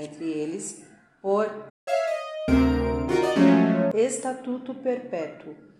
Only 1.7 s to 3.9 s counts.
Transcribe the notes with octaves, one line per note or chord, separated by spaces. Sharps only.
C#5 E5 F5
D#5
D2 C3 C4 A#4 D7
D#3 F4 F#4 A#4
D5 D#5 F#5
F3 F#3 G#3 A3 C#4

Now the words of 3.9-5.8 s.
estatuto perpétuo.